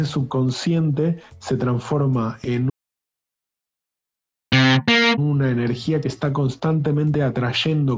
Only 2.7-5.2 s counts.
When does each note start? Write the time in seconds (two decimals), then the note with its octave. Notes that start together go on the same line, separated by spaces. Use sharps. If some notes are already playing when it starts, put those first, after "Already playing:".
4.53 C3
4.88 A#3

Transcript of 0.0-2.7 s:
subconsciente se transforma en